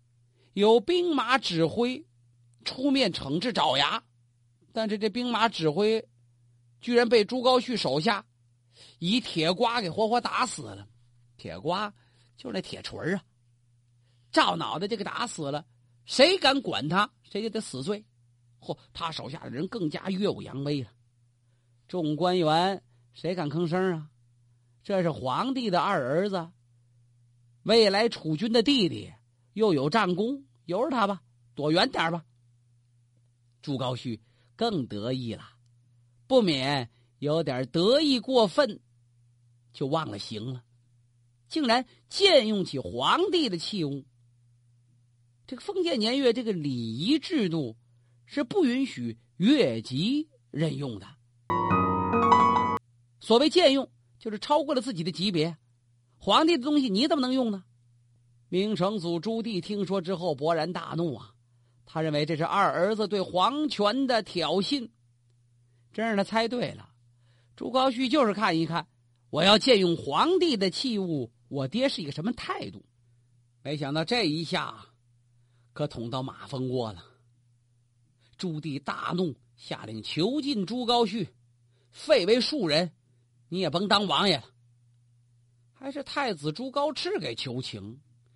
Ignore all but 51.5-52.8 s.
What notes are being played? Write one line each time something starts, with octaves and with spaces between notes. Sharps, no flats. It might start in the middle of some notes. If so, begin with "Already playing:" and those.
Already playing: G#1 F3 A#5 B5 C#6
F#2 D#6
A#3 D#6
C#6
B5
C#6
B5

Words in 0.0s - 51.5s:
有兵马指挥出面惩治爪牙，但是这兵马指挥居然被朱高煦手下以铁瓜给活活打死了。铁瓜就是那铁锤啊，照脑袋就给打死了。谁敢管他，谁就得死罪。嚯，他手下的人更加耀武扬威了。众官员谁敢吭声啊？这是皇帝的二儿子，未来储君的弟弟。又有战功，由着他吧，躲远点吧。朱高煦更得意了，不免有点得意过分，就忘了形了，竟然借用起皇帝的器物。这个封建年月，这个礼仪制度是不允许越级任用的。